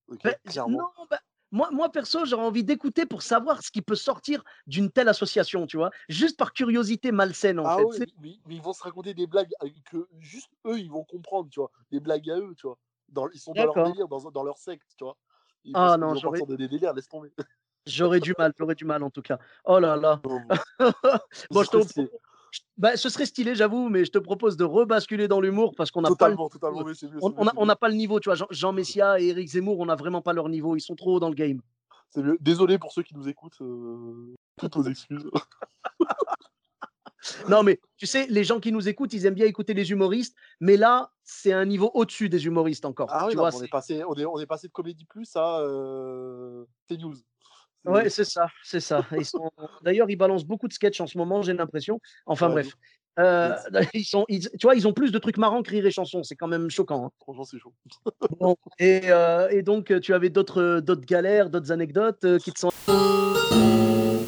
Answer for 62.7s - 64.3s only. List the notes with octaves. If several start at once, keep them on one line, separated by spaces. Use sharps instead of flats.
G3 G#4
A#4
A#1 A2 D#5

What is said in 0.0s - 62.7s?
Okay, non, bah, moi, moi, perso, j'aurais envie d'écouter pour savoir ce qui peut sortir d'une telle association, tu vois, juste par curiosité malsaine, en ah fait. Oui, mais, ils vont se raconter des blagues que juste eux, ils vont comprendre, tu vois, des blagues à eux, tu vois. Dans, ils sont dans leur délire, dans, dans, leur secte, tu vois. Ils ah non, j'aurais. des délires, laisse tomber. J'aurais du mal, j'aurais du mal en tout cas. Oh là là. bon, je te bah, ce serait stylé, j'avoue, mais je te propose de rebasculer dans l'humour parce qu'on n'a pas, le... on n'a pas le niveau. Tu vois, Jean, Messia et Eric Zemmour, on n'a vraiment pas leur niveau. Ils sont trop dans le game. C'est Désolé pour ceux qui nous écoutent. Euh... Toutes nos excuses. non, mais tu sais, les gens qui nous écoutent, ils aiment bien écouter les humoristes, mais là, c'est un niveau au-dessus des humoristes encore. Ah tu vois, on, est... passé, on, est, on est passé de Comédie Plus à euh... news Ouais, c'est ça, c'est ça. D'ailleurs, ils balancent beaucoup de sketchs en ce moment, j'ai l'impression. Enfin bref. Euh, ils sont, tu vois, ils ont plus de trucs marrants que rire et chansons. C'est quand même choquant. Hein. Franchement, c'est chaud. et, euh, et, donc, tu avais d'autres, d'autres galères, d'autres anecdotes euh, qui te sont